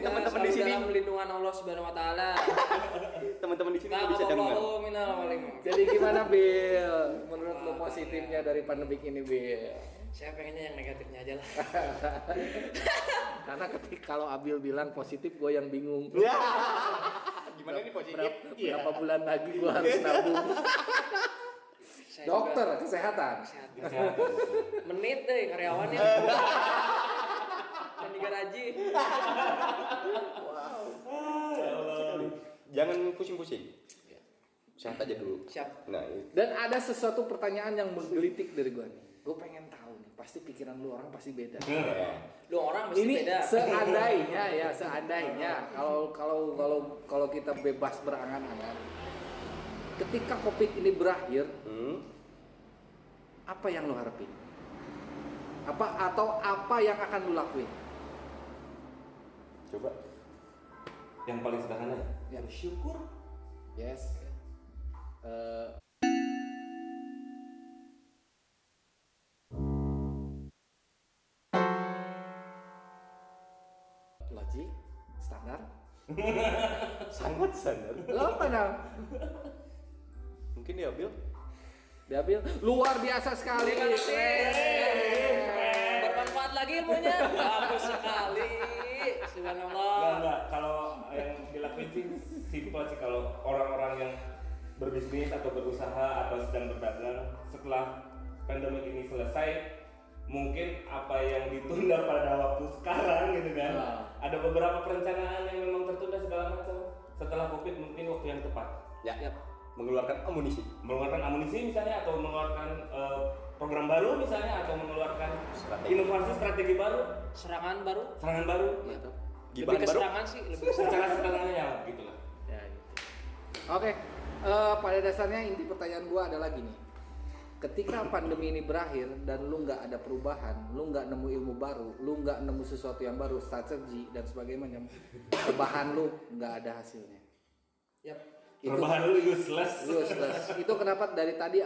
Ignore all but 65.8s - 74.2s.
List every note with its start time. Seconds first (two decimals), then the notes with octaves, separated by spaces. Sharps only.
66.02 B3 C#4 E4 F#5 A6 F7
69.53 C#2
71.53 F3 F#3 F#4 A4 C5 C#5